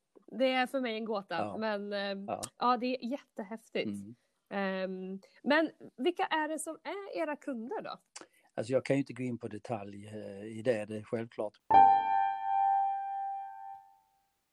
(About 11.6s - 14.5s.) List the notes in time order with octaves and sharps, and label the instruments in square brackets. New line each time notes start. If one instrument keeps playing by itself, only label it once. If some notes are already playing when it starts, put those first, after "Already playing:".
[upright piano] G5 A5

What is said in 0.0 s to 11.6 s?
Det är för mig en gåta, Ja. men eh, ja. ja, det är jättehäftigt. Mm. Ehm, men vilka är det som är era kunder då? Alltså jag kan ju inte gå in på detalj eh, i det, det är självklart.